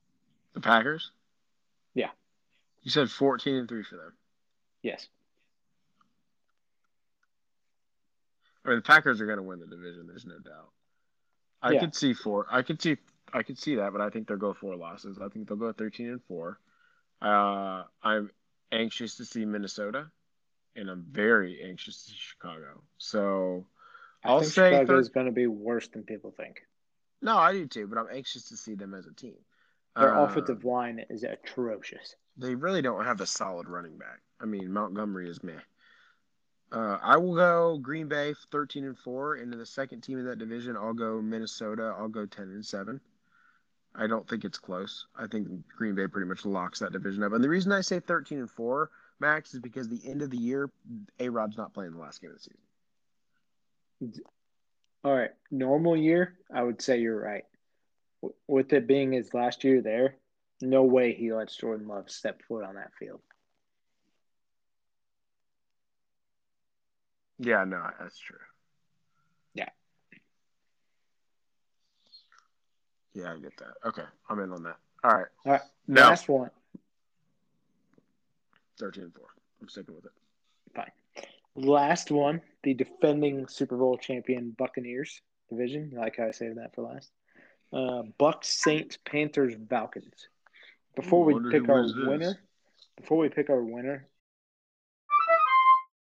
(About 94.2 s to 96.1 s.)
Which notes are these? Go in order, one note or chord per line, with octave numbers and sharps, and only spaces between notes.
D6
E6
E5
D#6
C6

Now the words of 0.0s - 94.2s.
The Packers. Yeah. You said 14 and three for them. Yes. I mean, the Packers are going to win the division. There's no doubt. I Yeah. could see four. I could see. I could see that, but I think they'll go four losses. I think they'll go 13 and four. Uh, I'm anxious to see Minnesota, and I'm very anxious to see Chicago. So I I'll think say Chicago is going to be worse than people think. no, I do too, but I'm anxious to see them as a team. Their Um, offensive line is atrocious. They really don't have a solid running back. I mean, Montgomery is meh. Uh, I will go Green Bay 13 and 4 into the second team in that division. I'll go Minnesota. I'll go 10 and 7. I don't think it's close. I think Green Bay pretty much locks that division up. And the reason I say 13 and 4, Max, is because the end of the year, A Rod's not playing the last game of the season. All right. Normal year, I would say you're right. With it being his last year there, no way he lets Jordan Love step foot on that field. Yeah, no, that's true. Yeah, I get that. Okay, I'm in on that. All right. All right. No, Last one. 13 and 4. I'm sticking with it. Fine. Last one. The defending Super Bowl champion Buccaneers division. I like how I saved that for last. Uh, Bucks, Saints, Panthers, Falcons. Before we pick our winner, before we pick our winner,